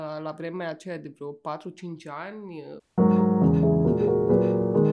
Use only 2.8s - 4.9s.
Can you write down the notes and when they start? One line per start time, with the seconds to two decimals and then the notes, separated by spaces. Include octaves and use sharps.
2.98 G#2 F#3 F#4 A#4
3.20 F#4
3.42 E2 C#3 G#3
3.63 E4 G#4
3.85 A#2 G#3 F#4 A#4
4.01 G#4
4.07 F#4 A#4
4.28 A#2 F#3 G#4 B4
4.74 D#3 G#3